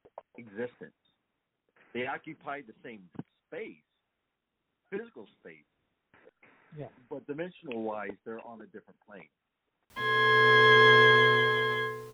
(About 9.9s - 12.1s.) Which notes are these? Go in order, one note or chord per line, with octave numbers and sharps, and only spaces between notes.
B2 A4 C6 G#6